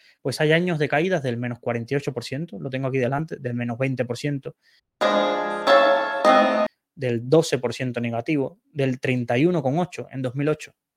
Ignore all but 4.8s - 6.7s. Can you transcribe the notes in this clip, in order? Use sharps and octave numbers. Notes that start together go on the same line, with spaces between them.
F3 G#3 D4
A4 C#5 E5 F5 A5
A3 B3 C4 D#5